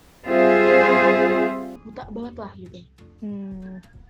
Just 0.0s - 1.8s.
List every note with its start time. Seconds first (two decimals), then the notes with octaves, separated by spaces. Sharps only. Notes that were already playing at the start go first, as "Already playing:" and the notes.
0.24 G3 C4 F4 G#4 C5 E5